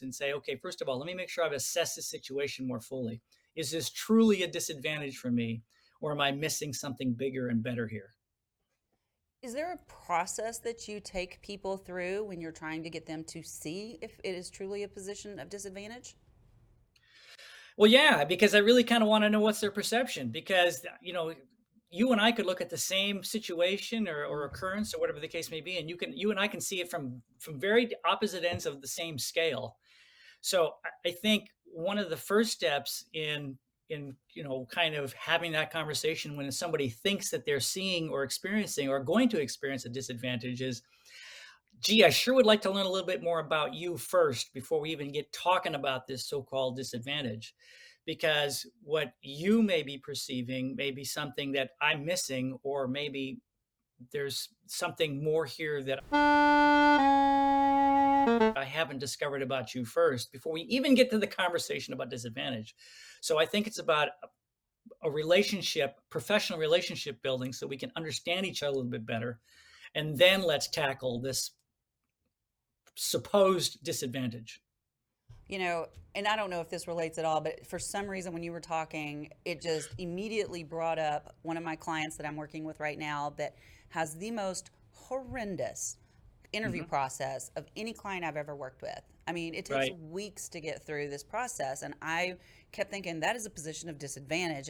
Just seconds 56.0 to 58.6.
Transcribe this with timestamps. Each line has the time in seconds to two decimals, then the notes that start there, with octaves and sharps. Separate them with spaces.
56.13 D4
56.98 C#4
58.26 A#3
58.40 A3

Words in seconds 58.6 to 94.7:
I haven't discovered about you first before we even get to the conversation about disadvantage. So I think it's about a relationship, professional relationship building, so we can understand each other a little bit better. And then let's tackle this supposed disadvantage you know, and I don't know if this relates at all, but for some reason, when you were talking, it just immediately brought up one of my clients that I'm working with right now that has the most horrendous interview mm-hmm. process of any client I've ever worked with. I mean, it takes right. weeks to get through this process, and I kept thinking that is a position of disadvantage,